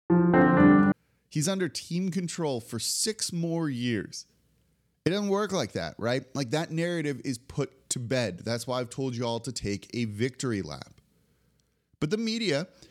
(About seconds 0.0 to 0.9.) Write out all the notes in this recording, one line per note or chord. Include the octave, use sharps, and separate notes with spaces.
F3
D3 C4
G3 D4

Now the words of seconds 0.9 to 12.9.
He's under team control for six more years. It doesn't work like that, right? Like that narrative is put to bed. That's why I've told you all to take a victory lap. But the media,